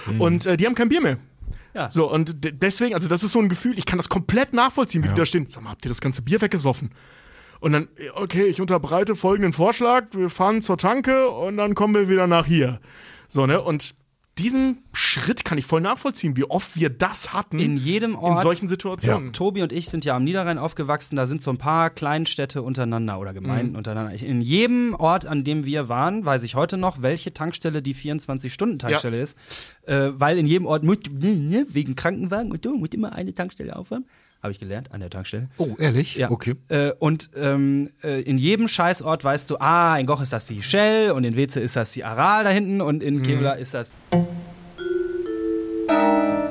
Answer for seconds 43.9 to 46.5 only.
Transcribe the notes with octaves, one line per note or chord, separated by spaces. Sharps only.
F3
F4 F#4
E4 A4
G#3 D4 D#4 A#4 E5 G5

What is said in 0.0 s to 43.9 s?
und äh, die haben kein Bier mehr. Ja. So, und de- deswegen, also das ist so ein Gefühl, ich kann das komplett nachvollziehen, wie die da stehen. Sag mal, habt ihr das ganze Bier weggesoffen? Und dann, okay, ich unterbreite folgenden Vorschlag, wir fahren zur Tanke und dann kommen wir wieder nach hier. So, ne? Und diesen Schritt kann ich voll nachvollziehen, wie oft wir das hatten In jedem in Ort. solchen Situationen. Tobi und ich sind ja am Niederrhein aufgewachsen, da sind so ein paar Kleinstädte untereinander oder Gemeinden Mhm. untereinander. In jedem Ort, an dem wir waren, weiß ich heute noch, welche Tankstelle die 24-Stunden-Tankstelle Ja. ist. Äh, weil in jedem Ort, muss, ne, wegen Krankenwagen und du, muss immer eine Tankstelle aufhaben. Habe ich gelernt, an der Tankstelle. Oh, ehrlich? Ja. Äh, und ähm, äh, in jedem Scheißort weißt du, ah, in Goch ist das die Shell und in Weze ist das die Aral da hinten und in Kevlar ist das